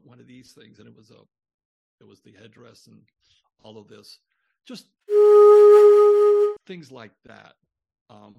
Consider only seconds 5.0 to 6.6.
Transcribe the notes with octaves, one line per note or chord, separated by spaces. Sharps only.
G#4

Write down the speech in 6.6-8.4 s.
things like that. Um,